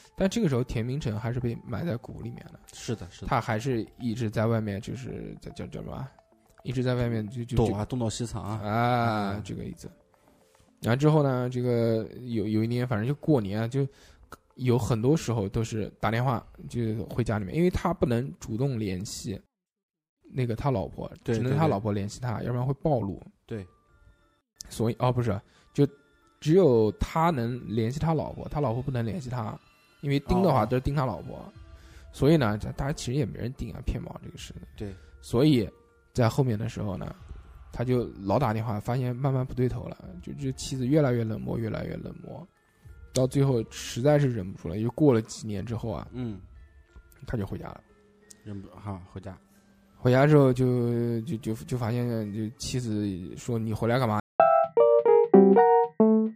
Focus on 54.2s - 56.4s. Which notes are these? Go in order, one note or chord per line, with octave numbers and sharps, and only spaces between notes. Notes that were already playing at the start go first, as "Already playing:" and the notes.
E5 F5 G5 E6
A#4 D5
G#4 A#4
G3 C4 F#4 G4
A#4 F#5 A#5
A3